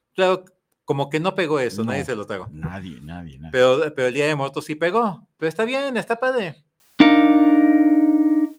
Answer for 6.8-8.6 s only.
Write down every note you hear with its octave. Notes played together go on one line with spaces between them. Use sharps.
D4 D#4 A#4 F5